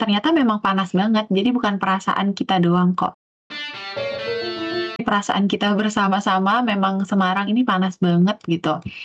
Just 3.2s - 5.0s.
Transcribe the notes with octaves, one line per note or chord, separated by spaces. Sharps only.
D4
G3
A#3 C#5
C#5
A3
A#4
F4
E4
F4